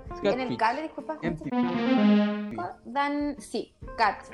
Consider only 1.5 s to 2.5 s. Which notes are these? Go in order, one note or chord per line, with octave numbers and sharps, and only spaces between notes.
B3
F3
A#3
C4
G#3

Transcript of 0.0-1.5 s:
en el cable, disculpa,